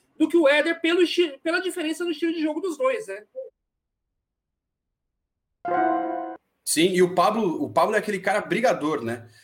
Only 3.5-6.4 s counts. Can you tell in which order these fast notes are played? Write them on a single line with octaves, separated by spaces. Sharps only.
F5 F4 C5 F#5 E4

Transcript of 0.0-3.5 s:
do que o Éder pelo pela diferença no estilo de jogo dos dois, né?